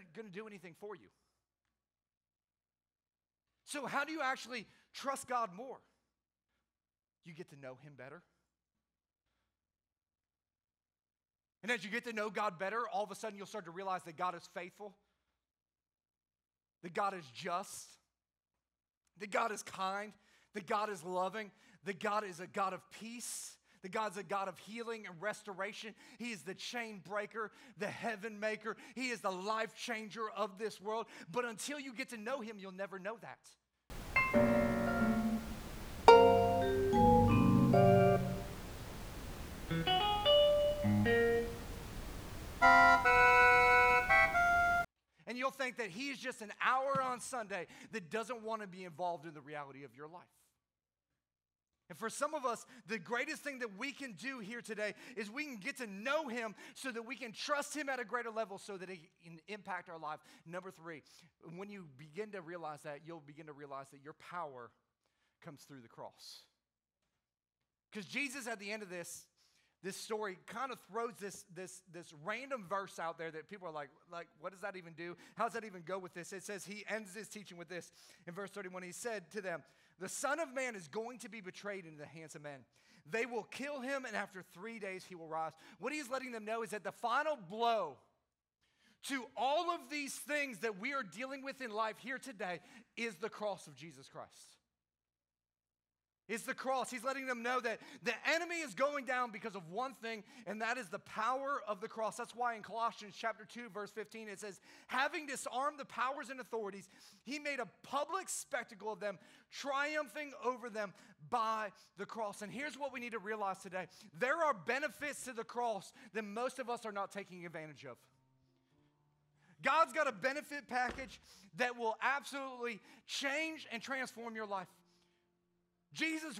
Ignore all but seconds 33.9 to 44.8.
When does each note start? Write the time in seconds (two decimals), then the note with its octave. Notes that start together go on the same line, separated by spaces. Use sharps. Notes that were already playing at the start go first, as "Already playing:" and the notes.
34.16 C6 C7 E7
34.34 B1 A#3 B3 C#4 G#4 D5
34.53 F5
34.87 C5 F5
35.00 A3
36.08 G2 C4 A#4 C5 F5
36.62 G4
36.93 G#1 G2 F3 A#3 B4 G#5
37.28 A2 C3 F#3 B3 C4 D4
37.73 G4 C#5 D5 F5
39.71 E3
39.87 F#4
40.00 G#4
40.26 D5
40.84 G#2
41.06 A#3
42.62 C4 F5 B5
43.05 B4 F#5 E6
44.10 E5 G5 C#6
44.34 F5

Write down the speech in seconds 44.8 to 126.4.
And you'll think that He is just an hour on Sunday that doesn't want to be involved in the reality of your life. And for some of us, the greatest thing that we can do here today is we can get to know Him so that we can trust Him at a greater level so that He can impact our life. Number three, when you begin to realize that, you'll begin to realize that your power comes through the cross. Because Jesus, at the end of this, this story kind of throws this, this, this random verse out there that people are like, like, what does that even do? How does that even go with this? It says he ends his teaching with this in verse 31. He said to them, the Son of Man is going to be betrayed into the hands of men. They will kill him, and after three days he will rise. What he's letting them know is that the final blow to all of these things that we are dealing with in life here today is the cross of Jesus Christ is the cross. He's letting them know that the enemy is going down because of one thing, and that is the power of the cross. That's why in Colossians chapter 2, verse 15, it says, Having disarmed the powers and authorities, he made a public spectacle of them, triumphing over them by the cross. And here's what we need to realize today there are benefits to the cross that most of us are not taking advantage of. God's got a benefit package that will absolutely change and transform your life. Jesus,